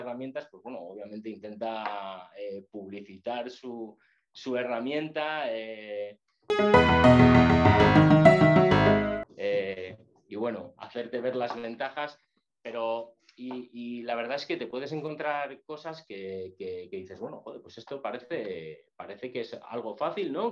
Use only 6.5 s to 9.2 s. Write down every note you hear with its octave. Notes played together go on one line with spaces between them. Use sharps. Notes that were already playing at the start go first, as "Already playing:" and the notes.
Already playing: G#4
G#3
E2 B4
E2
B2 D#5
E2
E2
E2
G#2
G#1
D#3
D#3
F#3 E5
D#3
F#3
G#1
G#3